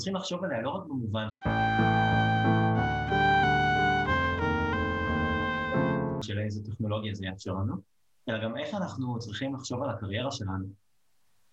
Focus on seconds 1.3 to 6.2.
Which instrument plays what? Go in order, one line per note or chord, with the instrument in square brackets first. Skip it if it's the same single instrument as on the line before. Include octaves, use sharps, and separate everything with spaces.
[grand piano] A1 [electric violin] G5
[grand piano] A2 E3 A3
A1
A2 E3 A3
[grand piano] D2 [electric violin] F#5
[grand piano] D3 G3 [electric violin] G5
[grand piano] D2 [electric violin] F#5
[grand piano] D3 G3
[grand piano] F1 [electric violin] C5
[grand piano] D#2 D#3 [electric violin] A#4
[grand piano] F1 [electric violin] C5
[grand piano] D#2 D#3
D#2
C#3 F3 A3 C4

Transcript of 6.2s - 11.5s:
של איזה טכנולוגיה זה יאפשר לנו, אלא גם איך אנחנו צריכים לחשוב על הקריירה שלנו